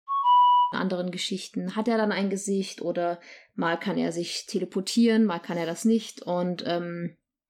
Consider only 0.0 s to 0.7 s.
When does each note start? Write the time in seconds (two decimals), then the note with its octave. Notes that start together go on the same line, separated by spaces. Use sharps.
0.08 C#6
0.23 B5